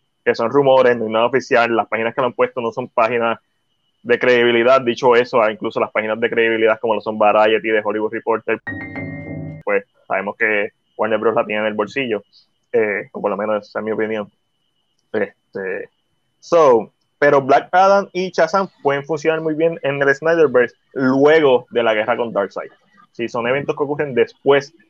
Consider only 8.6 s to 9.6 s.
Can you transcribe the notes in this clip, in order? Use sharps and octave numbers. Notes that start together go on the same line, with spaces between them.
G#1 F#2 D#3 A#6
C7
G#1 F#2 D#3 C7
G#1 F#2 D#3